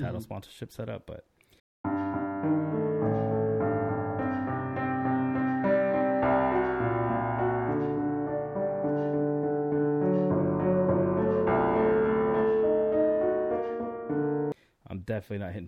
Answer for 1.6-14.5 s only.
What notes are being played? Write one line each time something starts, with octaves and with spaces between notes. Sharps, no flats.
G2
G2
D#3
A3
A1
A3
G2
G2
C4
C3
C4
C3
C4
G3
C4
C2
F#4
A#2
A#2
F#4
D3
D3
D4
G3
D3
D3
D3
D3
F#3
G1
F#3
G1
A3
C2
A3
A3
A3
D#4
D#4
F#4
A#3
A#3
D3